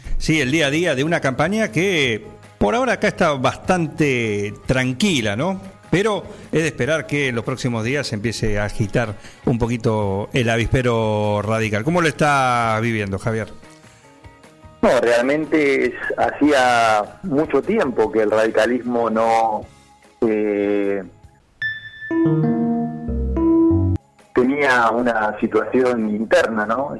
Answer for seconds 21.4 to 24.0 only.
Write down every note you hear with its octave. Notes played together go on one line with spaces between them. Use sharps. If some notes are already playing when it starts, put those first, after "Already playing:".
A6
E4
D#3
A#3
C2
E4
F#2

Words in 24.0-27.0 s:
tenía una situación interna, ¿no?